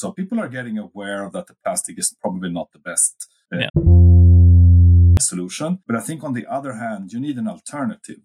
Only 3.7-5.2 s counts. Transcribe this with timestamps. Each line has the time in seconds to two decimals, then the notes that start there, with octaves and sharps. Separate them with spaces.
3.76 E3
3.86 F2 F3